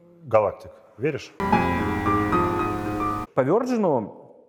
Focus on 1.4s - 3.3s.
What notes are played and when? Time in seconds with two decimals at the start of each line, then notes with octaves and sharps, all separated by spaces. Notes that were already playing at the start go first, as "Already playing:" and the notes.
Already playing: F2 G3 B5
1.52 F2 G#5
1.79 G#2
2.06 G#2 D6
2.32 F3 D#6
2.59 G#2 D#6
2.86 G#2
3.00 D6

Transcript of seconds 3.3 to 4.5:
По Virgin